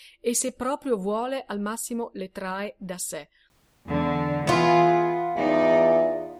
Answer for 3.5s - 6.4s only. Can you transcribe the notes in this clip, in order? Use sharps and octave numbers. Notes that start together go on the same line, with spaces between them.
E2 D3
E3 B3 F4 G#4
E2 D#4 D5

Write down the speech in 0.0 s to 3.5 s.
e se proprio vuole al massimo le trae da sé.